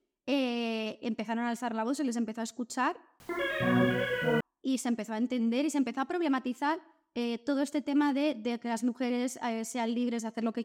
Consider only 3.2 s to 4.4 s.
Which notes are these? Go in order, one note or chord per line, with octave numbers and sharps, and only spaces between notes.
F4
C#5
D#5
B2 F#3 B3 C#5
C#5
B4
C#5
B4
D#3 A#3